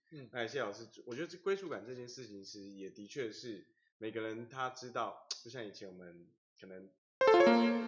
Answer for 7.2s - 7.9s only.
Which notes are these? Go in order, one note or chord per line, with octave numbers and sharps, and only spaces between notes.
C5
A4
F4
C#5
A#3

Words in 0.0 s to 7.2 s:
嗯，那谢谢老师，我觉得这归属感这件事情其实也的确是每个人他知道，就像以前我们可能